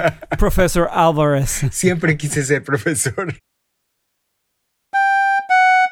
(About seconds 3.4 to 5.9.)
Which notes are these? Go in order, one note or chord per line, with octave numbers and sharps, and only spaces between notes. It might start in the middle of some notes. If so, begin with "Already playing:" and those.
G5
F#5